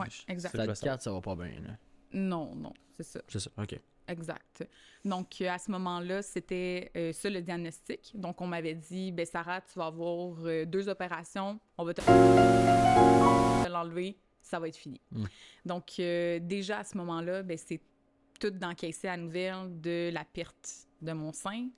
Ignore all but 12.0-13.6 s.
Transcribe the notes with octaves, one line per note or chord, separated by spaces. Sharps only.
A#2 F#3 C#4 F5
F5
F5
F#5
A#2 F#3 C#4 G#5
C#6
B5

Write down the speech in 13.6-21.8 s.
l'enlever, ça va être fini. Hmm. Donc, déjà à ce moment-là, ben, c'est tout d'encaisser la nouvelle de la perte de mon sein.